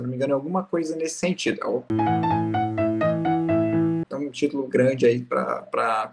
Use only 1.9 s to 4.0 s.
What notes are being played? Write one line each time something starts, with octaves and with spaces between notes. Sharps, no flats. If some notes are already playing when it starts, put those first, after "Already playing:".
Already playing: A2
G#5
E3 F#5
A5
A2 G#5
A2 F#5
A2 E5
E3 D#5
E3 F#5
A2 E5
E3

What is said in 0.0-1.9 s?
não me engano, é alguma coisa nesse sentido.